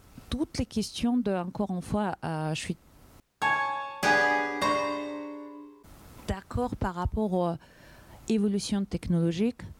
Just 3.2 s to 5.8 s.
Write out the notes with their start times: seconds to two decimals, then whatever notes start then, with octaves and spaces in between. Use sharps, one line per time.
3.42 C#5 G#5 A5 G#6
4.03 B3 D4 G4 G#4 G#5
4.61 D4 C5 A#5 B5 C#6